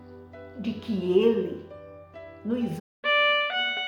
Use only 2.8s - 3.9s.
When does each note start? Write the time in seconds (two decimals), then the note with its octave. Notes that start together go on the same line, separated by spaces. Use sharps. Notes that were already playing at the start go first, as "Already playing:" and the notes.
3.04 D5
3.52 F#5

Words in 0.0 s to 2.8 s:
de que Ele nos